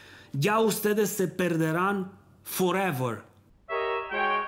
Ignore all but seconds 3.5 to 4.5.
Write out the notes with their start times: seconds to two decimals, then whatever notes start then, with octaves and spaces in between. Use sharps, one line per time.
3.70 G4 A#4 C#5 D#5 E5
4.11 G#3 F#4 C#5 G5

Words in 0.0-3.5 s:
ya ustedes se perderán forever,